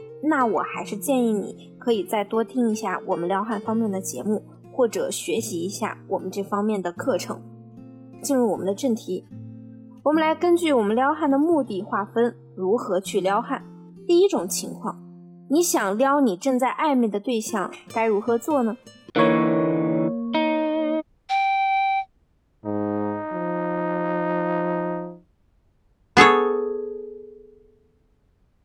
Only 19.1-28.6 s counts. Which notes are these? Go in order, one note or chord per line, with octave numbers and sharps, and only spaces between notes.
D3 E3 A#3 D#4 C#5
D#4
G5
G#2 D#4
F3
B3 G#4 A4 C#5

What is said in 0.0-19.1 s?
那我还是建议你可以再多听一下我们撩汉方面的节目，或者学习一下我们这方面的课程。进入我们的正题，我们来根据我们撩汉的目的划分如何去撩汉。第一种情况，你想撩你正在暧昧的对象，该如何做呢？